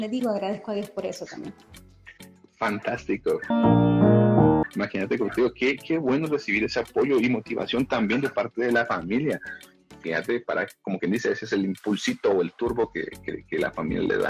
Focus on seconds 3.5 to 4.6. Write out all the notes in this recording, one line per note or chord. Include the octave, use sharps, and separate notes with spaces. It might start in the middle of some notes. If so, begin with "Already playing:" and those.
Already playing: A#3 D4 A#4
A#1 A#3
A#2 G#3
D#2